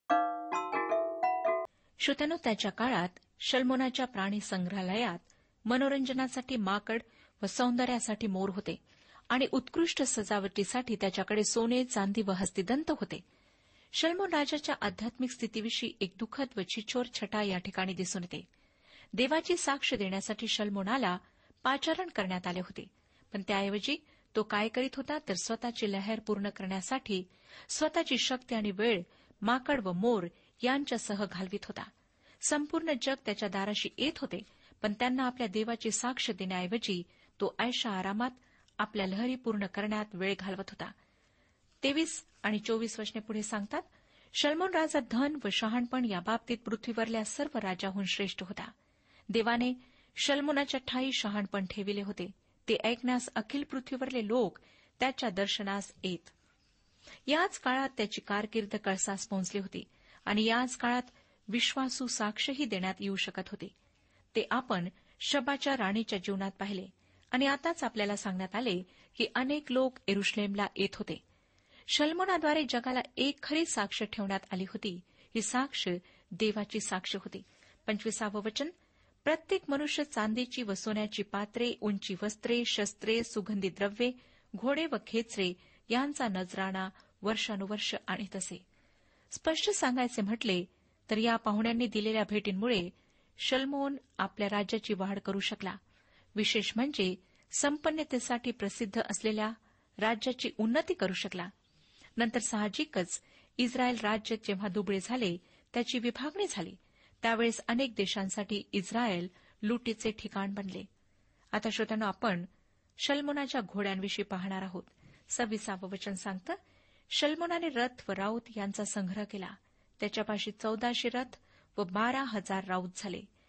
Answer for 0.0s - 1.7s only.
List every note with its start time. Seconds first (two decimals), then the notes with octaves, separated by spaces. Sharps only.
0.10 D#4 B4 C#5 F5 D6
0.52 F#4 A5 C6 E6
0.72 E4 F#4 G#4 A#4 G#5
0.89 A4 E5
1.23 F#5 B5
1.45 F#4 A4 E5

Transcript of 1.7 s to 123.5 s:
श्रोत्यानो त्याच्या काळात शल्मोनाच्या प्राणी संग्रहालयात मनोरंजनासाठी माकड व सौंदर्यासाठी मोर होते आणि उत्कृष्ट सजावटीसाठी त्याच्याकडे सोने चांदी व हस्तिदंत होते. शल्मोन राजाच्या आध्यात्मिक स्थितीविषयी एक दुःखद व छिछोर छटा या ठिकाणी दिसून येते. देवाची साक्ष देण्यासाठी शल्मोनाला पाचारण करण्यात आले होते. पण त्याऐवजी तो काय करीत होता तर स्वतःची लहर पूर्ण करण्यासाठी स्वतःची शक्ती आणि वेळ माकड व मोर यांच्यासह घालवित होता. संपूर्ण जग त्याच्या दाराशी येत होते पण त्यांना आपल्या देवाची साक्ष देण्याऐवजी तो ऐशा आरामात आपल्या लहरी पूर्ण करण्यात वेळ घालवत होता. तेवीस आणि चोवीस वचने पुढे सांगतात शल्मोन राजा धन व शहाणपण या बाबतीत पृथ्वीवरल्या सर्व राजाहून श्रेष्ठ होता. देवाने शल्मोनाच्या ठाई शहाणपण ठेविले होते. ते ऐकण्यास अखिल पृथ्वीवरले लोक त्याच्या दर्शनास येत. याच काळात त्याची कारकीर्द कळसास पोहोचली होती आणि याच काळात विश्वासू साक्षही देण्यात येऊ शकत होते. ते आपण शबाच्या राणीच्या जीवनात पाहिले आणि आताच आपल्याला सांगण्यात आले की अनेक लोक एरुश्लेमला येत होते. शल्मोनाद्वारे जगाला एक खरी साक्ष ठेवण्यात आली होती. ही साक्ष देवाची साक्ष होती. पंचवीसावं वचन प्रत्येक मनुष्य चांदीची व सोन्याची पात्रे उंची वस्त्रे शस्त्रे सुगंधी द्रव्ये घोडे व खेचरे यांचा नजराणा वर्षानुवर्ष आणि तसे. स्पष्ट सांगायचे म्हटले तर या पाहुण्यांनी दिलेल्या भेटींमुळे शल्मोन आपल्या राज्याची वाढ करू शकला. विशेष म्हणजे संपन्नतेसाठी प्रसिद्ध असलेल्या राज्याची उन्नती करू शकला. नंतर साहजिकच इस्रायल राज्य जेव्हा दुबळे झाले त्याची विभागणी झाली. त्यावेळेस अनेक देशांसाठी इस्रायल लुटीचे ठिकाण बनले. आता श्रोत्यानं आपण शल्मोनाच्या घोड्यांविषयी पाहणार आहोत. सव्वीसावं वचन सांगतं शल्मोनाने रथ व राऊत यांचा संग्रह केला. त्याच्यापाशी चौदाशे रथ व बारा हजार राऊत झाले.